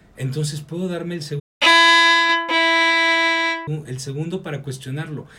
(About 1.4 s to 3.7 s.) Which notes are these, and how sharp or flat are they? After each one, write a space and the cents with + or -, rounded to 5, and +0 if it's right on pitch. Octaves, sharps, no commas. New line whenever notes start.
E4 +25
E4 +5